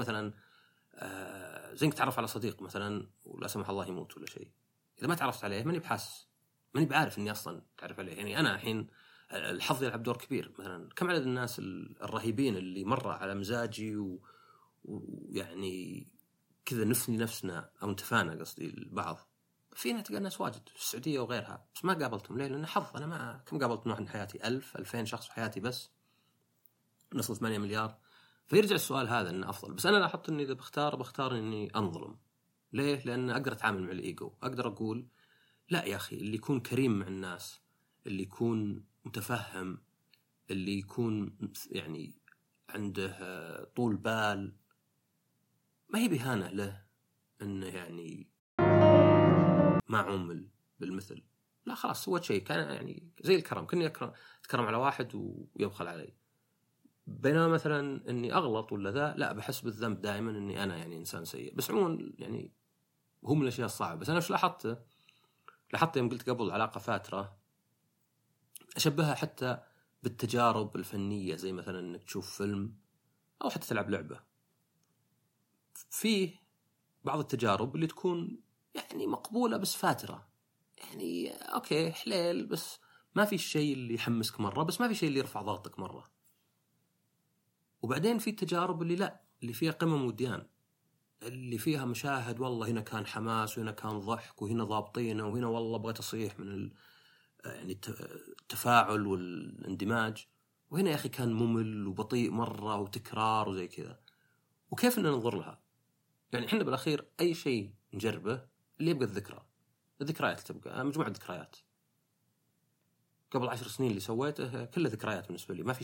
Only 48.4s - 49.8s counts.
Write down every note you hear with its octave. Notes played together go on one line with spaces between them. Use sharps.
G#2 D#3 F#3 F4
D#4
D#4
D4
F2 D#3 F#3
D4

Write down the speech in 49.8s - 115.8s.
ما عمل بالمثل. لا خلاص سويت شيء. كان يعني زي الكرم. كني أكرم أتكرم على واحد ويبخل علي. بينما مثلا إني أغلط ولا ذا لا بحس بالذنب دائما إني أنا يعني إنسان سيء. بس عموما يعني هو من الأشياء الصعبة. بس أنا إيش لاحظت؟ لاحظت يوم قلت قبل علاقة فاترة أشبهها حتى بالتجارب الفنية زي مثلا إنك تشوف فيلم أو حتى تلعب لعبة. فيه بعض التجارب اللي تكون يعني مقبولة بس فاترة. يعني أوكي حليل بس ما في الشيء اللي يحمسك مرة بس ما في شيء اللي يرفع ضغطك مرة. وبعدين في التجارب اللي لا اللي فيها قمم وديان اللي فيها مشاهد والله هنا كان حماس وهنا كان ضحك وهنا ضابطينه وهنا والله بغيت اصيح من ال... يعني التفاعل والاندماج. وهنا يا أخي كان ممل وبطيء مرة وتكرار وزي كذا. وكيف ان ننظر لها؟ يعني إحنا بالأخير أي شيء نجربه اللي يبقى الذكرى. الذكريات تبقى مجموعة ذكريات. قبل عشر سنين اللي سويته كله ذكريات بالنسبة لي ما في